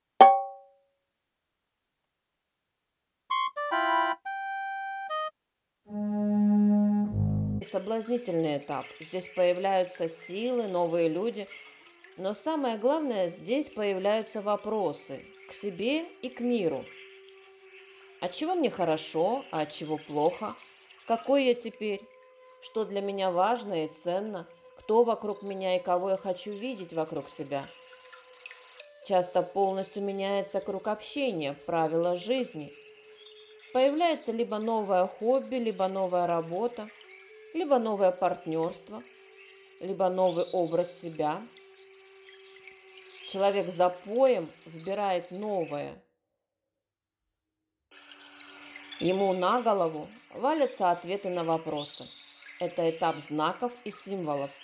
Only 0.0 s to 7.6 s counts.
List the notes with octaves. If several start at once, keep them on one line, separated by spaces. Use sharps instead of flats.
C#5 G5
C6 C#6
D5
E4 F4 G5 B5
G5
D#5
G#3
G#1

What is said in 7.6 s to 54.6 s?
и соблазнительный этап. Здесь появляются силы, новые люди. Но самое главное, здесь появляются вопросы к себе и к миру. От чего мне хорошо, а от чего плохо– какой я теперь? Что для меня важно и ценно? Кто вокруг меня и кого я хочу видеть вокруг себя? Часто полностью меняется круг общения, правила жизни. Появляется либо новое хобби, либо новая работа, либо новое партнерство, либо новый образ себя. Человек за поем выбирает новое. Ему на голову валятся ответы на вопросы. Это этап знаков и символов,